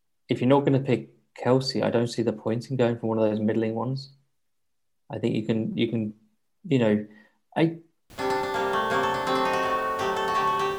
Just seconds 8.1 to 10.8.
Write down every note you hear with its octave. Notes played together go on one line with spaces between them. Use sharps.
C3 G3 D4
D4
D4
C3 G3 A#3
A3
C3 F#3 A3 A#3
A4
D4
C3 F#3 A3 C4
D4
D#4
F#4
A2 F#3 A3
A2 F#3 A3 G4
A4
F#4
D3 F#3 A3 G4
F#4
G4